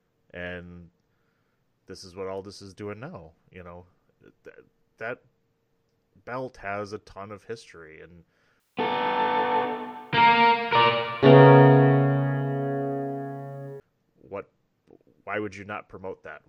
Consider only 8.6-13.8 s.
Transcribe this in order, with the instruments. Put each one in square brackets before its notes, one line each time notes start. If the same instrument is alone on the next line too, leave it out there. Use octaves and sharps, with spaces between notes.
[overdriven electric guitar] B3 A4
A#3 A#4
A#4 D5
[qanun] C#3 A3 B3 A#4